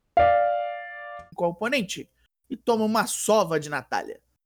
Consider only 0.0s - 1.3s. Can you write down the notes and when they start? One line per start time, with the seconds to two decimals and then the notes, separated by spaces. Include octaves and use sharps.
0.17 D5 F5